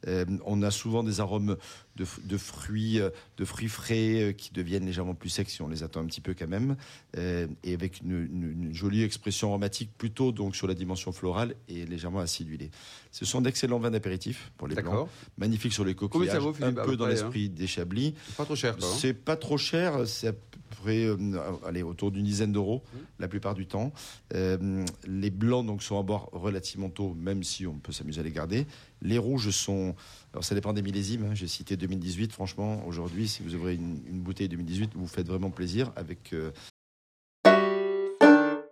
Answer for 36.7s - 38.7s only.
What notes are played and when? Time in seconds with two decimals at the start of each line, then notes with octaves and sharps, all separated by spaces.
37.45 G3 F#4 E5
38.21 D#3 G#3 D4 A4